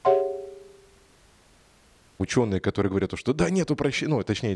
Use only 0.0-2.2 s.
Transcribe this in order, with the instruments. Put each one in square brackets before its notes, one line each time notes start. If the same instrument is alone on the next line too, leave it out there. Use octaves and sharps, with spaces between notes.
[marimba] G4 G#4 C#5 E5 F#5 C6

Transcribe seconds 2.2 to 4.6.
ученые, которые говорят, что да нет упрощения, ну, точнее,